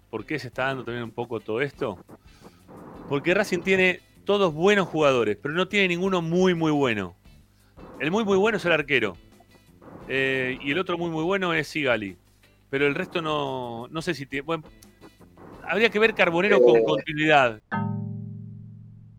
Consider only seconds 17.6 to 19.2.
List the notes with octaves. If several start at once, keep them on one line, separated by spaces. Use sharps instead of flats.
A2 D#3 G3 A3